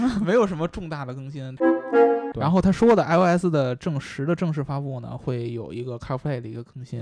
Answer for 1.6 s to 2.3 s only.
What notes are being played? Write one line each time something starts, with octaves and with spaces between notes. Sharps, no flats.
C4 E4
A#3 C#4